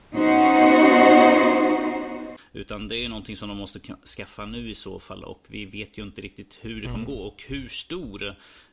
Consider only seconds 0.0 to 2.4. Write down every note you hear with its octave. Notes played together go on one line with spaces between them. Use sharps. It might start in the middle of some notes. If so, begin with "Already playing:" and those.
B3 C#4 D#4 F#4 C5